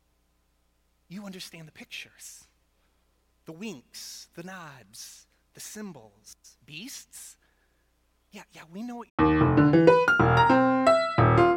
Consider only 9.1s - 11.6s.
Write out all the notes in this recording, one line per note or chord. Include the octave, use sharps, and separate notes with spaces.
D#2
F1
D3
E3
B4
F6
E1
A#5
C4
E5
D#1
F4